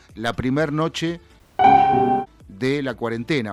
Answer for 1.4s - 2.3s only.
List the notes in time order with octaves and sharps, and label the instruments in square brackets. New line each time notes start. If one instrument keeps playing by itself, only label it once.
[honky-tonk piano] F#5
C#2 G5
B2 G3